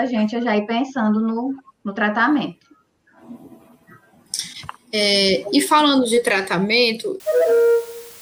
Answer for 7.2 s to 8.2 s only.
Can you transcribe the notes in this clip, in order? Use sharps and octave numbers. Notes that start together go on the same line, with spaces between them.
D#5
B4
E5
A#4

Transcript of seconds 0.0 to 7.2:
a gente a já ir pensando no, no tratamento. É, e falando de tratamento,